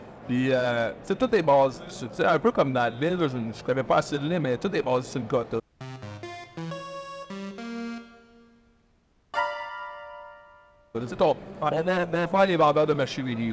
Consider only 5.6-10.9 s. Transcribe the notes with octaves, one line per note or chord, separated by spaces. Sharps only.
C3
G#2
F4
E3
C#5
G3
A#3
D5 F5 A#5 B5